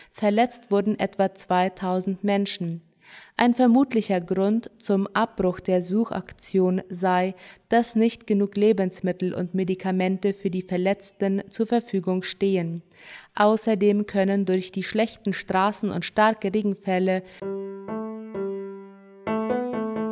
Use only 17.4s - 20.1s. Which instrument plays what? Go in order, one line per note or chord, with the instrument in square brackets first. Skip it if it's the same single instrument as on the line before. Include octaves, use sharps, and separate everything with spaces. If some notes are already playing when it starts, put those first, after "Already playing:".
[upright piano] G3
A3
G3
A3
B3
A3
A3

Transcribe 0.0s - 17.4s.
verletzt wurden etwa 2000 Menschen. Ein vermutlicher Grund zum Abbruch der Suchaktion sei, dass nicht genug Lebensmittel und Medikamente für die Verletzten zur Verfügung stehen. Außerdem können durch die schlechten Straßen und starke Regenfälle